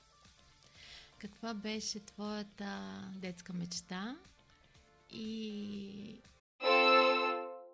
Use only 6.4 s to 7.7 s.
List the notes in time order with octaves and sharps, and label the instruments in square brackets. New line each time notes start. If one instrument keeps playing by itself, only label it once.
[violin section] C4 F4 A4 E6